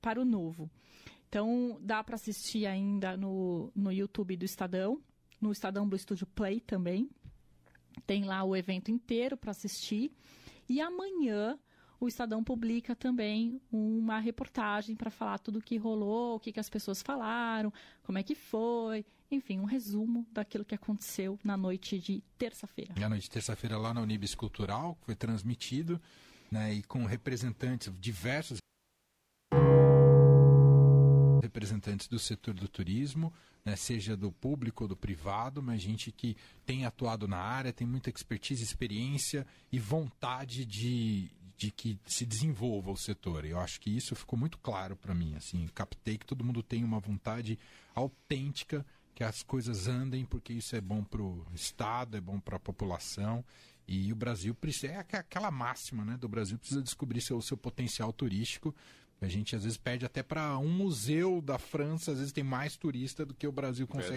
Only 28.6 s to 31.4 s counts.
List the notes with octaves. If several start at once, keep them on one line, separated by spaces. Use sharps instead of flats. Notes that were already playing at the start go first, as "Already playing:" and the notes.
C#2 D#3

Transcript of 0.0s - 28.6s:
para o novo. Então, dá para assistir ainda no, no YouTube do Estadão, no Estadão Blue Studio Play também. Tem lá o evento inteiro para assistir. E amanhã o Estadão publica também uma reportagem para falar tudo o que rolou, o que, que as pessoas falaram, como é que foi, enfim, um resumo daquilo que aconteceu na noite de terça-feira. À noite de terça-feira lá na Unibis Cultural, foi transmitido, né, e com representantes, diversos